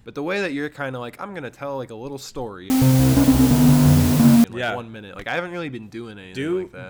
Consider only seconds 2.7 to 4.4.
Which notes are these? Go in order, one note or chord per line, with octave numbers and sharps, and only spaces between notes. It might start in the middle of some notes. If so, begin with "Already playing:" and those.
Already playing: C4
C3
C2
C2 C#4
C4
C2
C4
D3 B3
D3
F2
D3
C#3 A#3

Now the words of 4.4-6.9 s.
in like Yeah. one minute, like I haven't really been doing anything do like that.